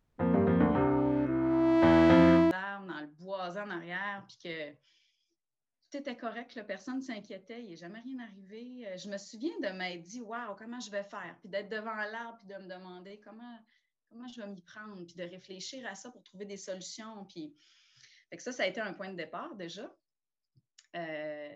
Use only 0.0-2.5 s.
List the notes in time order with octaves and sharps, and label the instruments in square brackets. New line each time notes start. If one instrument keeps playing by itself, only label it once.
[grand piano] F2 F3 [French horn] A#3
[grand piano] G2 G3
F2 F3
D2 D3
[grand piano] C2 C3 [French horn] D4
[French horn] E4
[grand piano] E2 E3
F2 F3